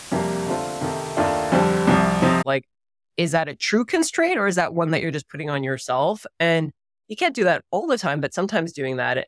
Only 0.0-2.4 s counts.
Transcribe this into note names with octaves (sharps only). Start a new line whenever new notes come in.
F2 C3 G3 A#3
D3 A3 C4 F4
C3 D#3 A3
D#2 D#3 A3 D4 F4
F2 D3 G3 C4
C2 C3 F3
C3 F3 C4 D#4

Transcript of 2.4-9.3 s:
Like, is that a true constraint or is that one that you're just putting on yourself? And you can't do that all the time, but sometimes doing that.